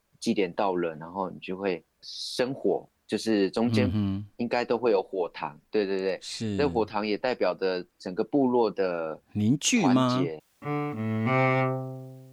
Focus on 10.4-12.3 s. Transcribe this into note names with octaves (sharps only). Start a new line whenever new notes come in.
D3
A2
C3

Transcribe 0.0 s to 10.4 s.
祭典到了，然后你就会生火。就是中间应该都会有火塘，对对对，是。那火塘也代表着整个部落的凝聚吗？